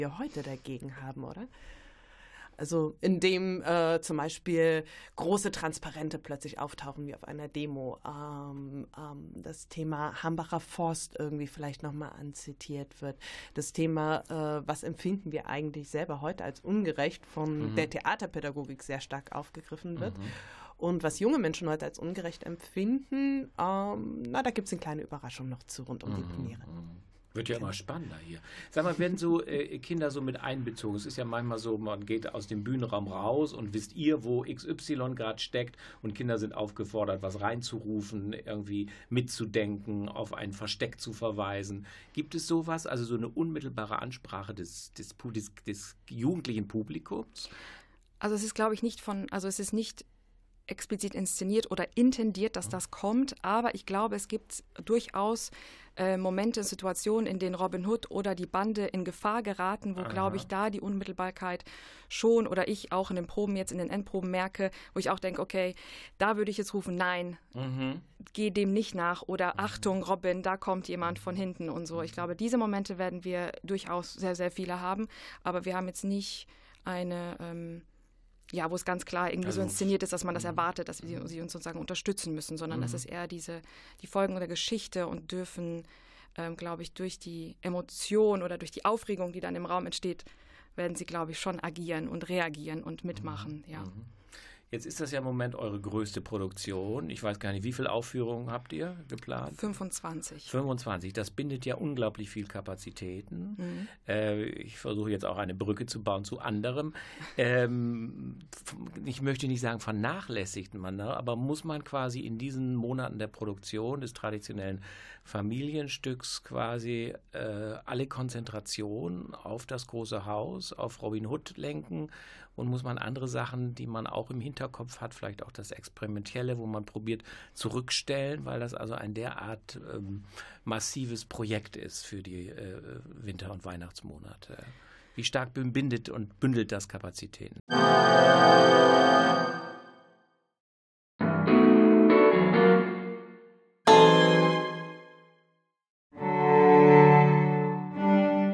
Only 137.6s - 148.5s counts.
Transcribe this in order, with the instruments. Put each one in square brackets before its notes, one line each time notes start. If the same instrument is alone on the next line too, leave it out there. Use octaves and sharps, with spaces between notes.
[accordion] A2 C3 E3 F3 B3 G6
[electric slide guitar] G2 E3
A3 B3 D#4 F#4 G#4
D4 E4 F#4 A4
E2 F#3 G#4
F#3 A#3 F4
[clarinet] E3 [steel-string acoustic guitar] F#3 C4 D#4 [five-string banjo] G#4 A4 [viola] G#5 C6
[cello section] D3 F#3 A4
G3 D4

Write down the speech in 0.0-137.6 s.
wir heute dagegen haben, oder? Also indem äh, zum Beispiel große Transparente plötzlich auftauchen wie auf einer Demo, ähm, ähm, das Thema Hambacher Forst irgendwie vielleicht nochmal anzitiert wird, das Thema, äh, was empfinden wir eigentlich selber heute als ungerecht von mhm. der Theaterpädagogik sehr stark aufgegriffen wird. Mhm. Und was junge Menschen heute als ungerecht empfinden, ähm, na, da gibt es eine kleine Überraschung noch zu rund um mhm. die Premiere. Wird ja immer spannender hier. Sag mal, werden so äh, Kinder so mit einbezogen? Es ist ja manchmal so, man geht aus dem Bühnenraum raus und wisst ihr, wo XY gerade steckt und Kinder sind aufgefordert, was reinzurufen, irgendwie mitzudenken, auf ein Versteck zu verweisen. Gibt es sowas, also so eine unmittelbare Ansprache des, des, des, des jugendlichen Publikums? Also es ist, glaube ich, nicht von, also es ist nicht explizit inszeniert oder intendiert, dass das kommt, aber ich glaube, es gibt durchaus äh, Momente, Situationen, in denen Robin Hood oder die Bande in Gefahr geraten, wo, glaube ich, da die Unmittelbarkeit schon oder ich auch in den Proben jetzt in den Endproben merke, wo ich auch denke, okay, da würde ich jetzt rufen, nein, mhm. geh dem nicht nach oder mhm. Achtung, Robin, da kommt jemand von hinten und so. Ich glaube, diese Momente werden wir durchaus sehr, sehr viele haben, aber wir haben jetzt nicht eine ähm, ja, wo es ganz klar irgendwie also, so inszeniert ist, dass man das mhm. erwartet, dass wir sie uns sozusagen unterstützen müssen, sondern mhm. das ist eher diese, die Folgen der Geschichte und dürfen, ähm, glaube ich, durch die Emotion oder durch die Aufregung, die dann im Raum entsteht, werden sie, glaube ich, schon agieren und reagieren und mitmachen, mhm. ja. Mhm. Jetzt ist das ja im Moment eure größte Produktion. Ich weiß gar nicht, wie viele Aufführungen habt ihr geplant? 25. 25. Das bindet ja unglaublich viel Kapazitäten. Mhm. Äh, ich versuche jetzt auch eine Brücke zu bauen zu anderem. Ähm, ich möchte nicht sagen, vernachlässigt man, ne? aber muss man quasi in diesen Monaten der Produktion des traditionellen Familienstücks quasi äh, alle Konzentration auf das große Haus, auf Robin Hood lenken und muss man andere Sachen, die man auch im Hintergrund Hinterkopf hat, vielleicht auch das Experimentelle, wo man probiert zurückstellen, weil das also ein derart ähm, massives Projekt ist für die äh, Winter- und Weihnachtsmonate. Wie stark bindet und bündelt das Kapazitäten,